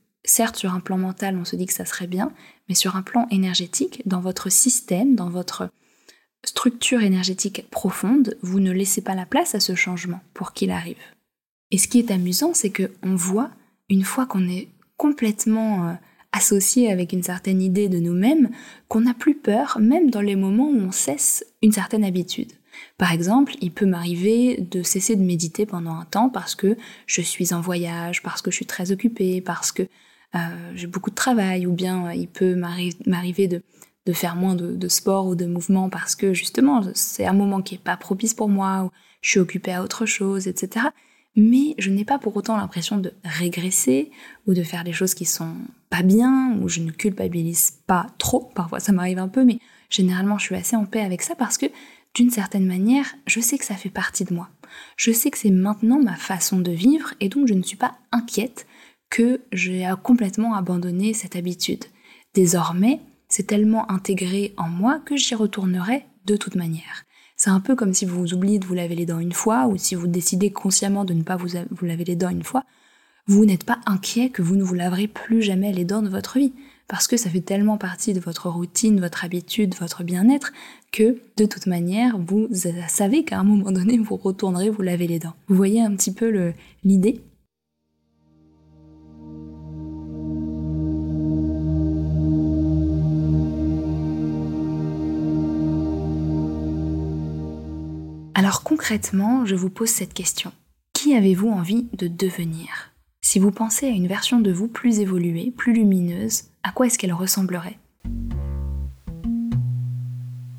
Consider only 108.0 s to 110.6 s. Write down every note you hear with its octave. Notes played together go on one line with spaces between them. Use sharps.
F#1
C#2
E3
A#3
B2